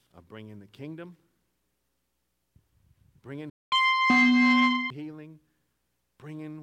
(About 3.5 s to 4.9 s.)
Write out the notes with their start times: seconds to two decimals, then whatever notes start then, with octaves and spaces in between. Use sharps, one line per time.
3.72 C6
4.10 B3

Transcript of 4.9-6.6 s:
healing, bringing